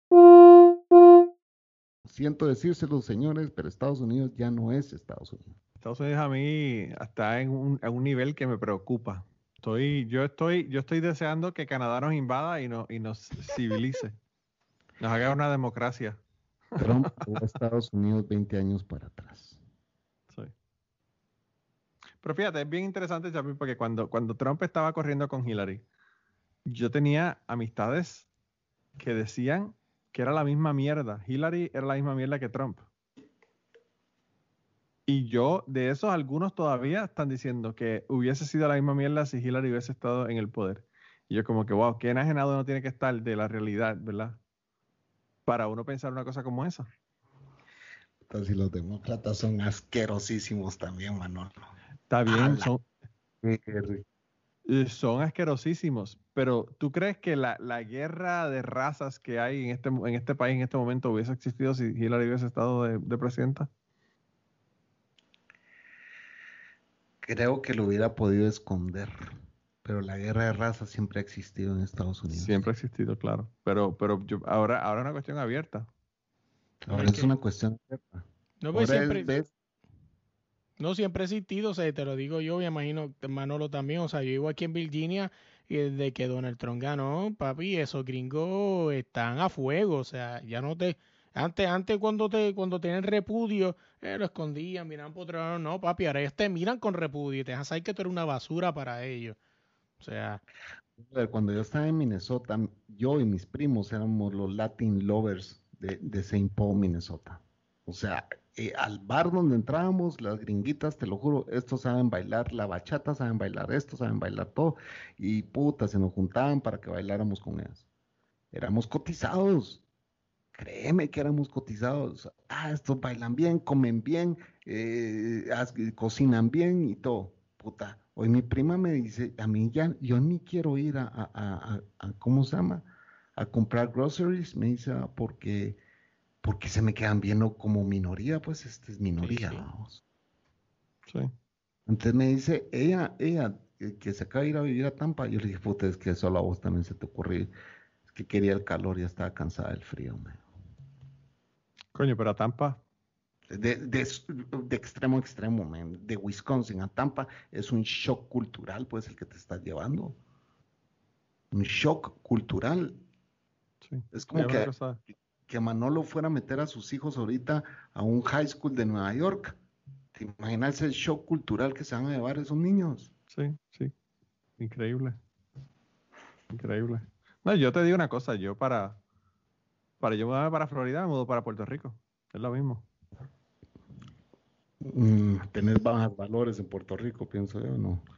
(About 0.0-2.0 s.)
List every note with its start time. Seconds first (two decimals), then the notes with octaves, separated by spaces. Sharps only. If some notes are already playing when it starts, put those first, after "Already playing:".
0.12 F4
0.92 F4